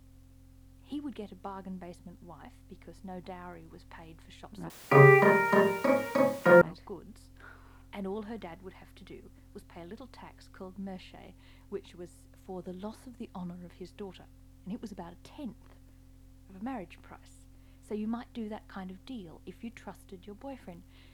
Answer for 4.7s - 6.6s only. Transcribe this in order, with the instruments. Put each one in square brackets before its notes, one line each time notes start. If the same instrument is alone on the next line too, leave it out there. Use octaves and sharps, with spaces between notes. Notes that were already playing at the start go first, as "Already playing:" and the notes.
[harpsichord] C#3 [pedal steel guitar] G4
[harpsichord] G3 [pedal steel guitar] A#4
[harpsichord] G3
C#4
C#4
[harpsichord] F3 [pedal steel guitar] A#4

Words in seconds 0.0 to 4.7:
he would get a bargain basement wife because no dowry was paid for shop sale